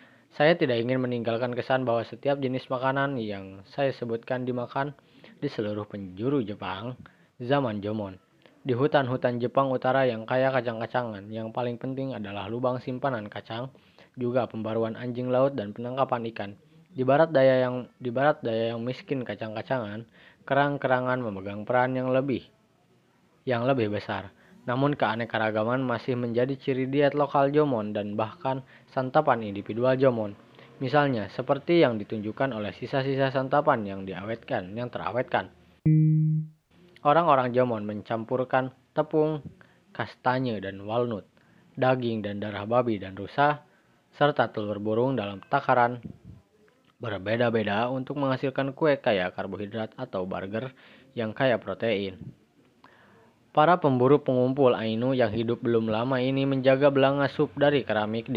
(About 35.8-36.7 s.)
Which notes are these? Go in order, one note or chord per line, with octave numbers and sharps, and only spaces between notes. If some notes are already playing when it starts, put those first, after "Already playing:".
D#3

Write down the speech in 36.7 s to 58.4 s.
Orang-orang Jomon mencampurkan tepung, kastanye dan walnut, daging dan darah babi dan rusa, serta telur burung dalam takaran berbeda-beda untuk menghasilkan kue kaya karbohidrat atau burger yang kaya protein. Para pemburu pengumpul Ainu yang hidup belum lama ini menjaga belanga sup dari keramik di